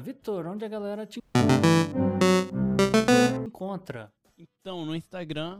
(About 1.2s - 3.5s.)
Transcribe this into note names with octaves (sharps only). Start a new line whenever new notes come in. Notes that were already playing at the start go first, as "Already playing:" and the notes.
G2 B2 D3 A3
C3
E3
G2 F#3 C4
F#3
C2 C3 G3
G3
A3
B2 A3 B3 C4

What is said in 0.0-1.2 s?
Vitor, onde a galera te